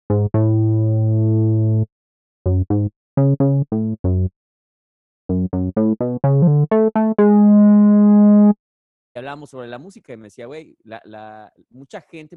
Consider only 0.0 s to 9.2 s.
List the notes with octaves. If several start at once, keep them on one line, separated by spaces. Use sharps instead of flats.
G#2
A2
F#2
G#2
C#3
C#3
A2
F#2
F#2
F#2
A2
B2
C#3
F3
D3
A3
A3
G#3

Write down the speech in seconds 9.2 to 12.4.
hablábamos sobre la música, y me decía, güey, la, mucha gente,